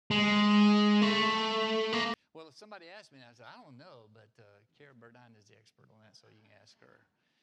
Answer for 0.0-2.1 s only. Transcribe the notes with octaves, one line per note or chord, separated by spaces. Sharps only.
G#3
A3
A#3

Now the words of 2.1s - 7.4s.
Well, if somebody asked me, I said I don't know, but uh, Kara Burdine is the expert on that, so you can ask her.